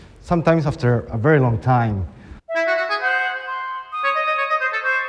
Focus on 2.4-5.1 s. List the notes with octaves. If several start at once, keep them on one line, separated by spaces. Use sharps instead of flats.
E5
E4
F#4
F#4
G#4
C5 F#5
C6
D#6
C#5
D#5
D#5
C#5
D#5
C5
A4
C5 C#6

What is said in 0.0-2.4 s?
sometimes after a very long time.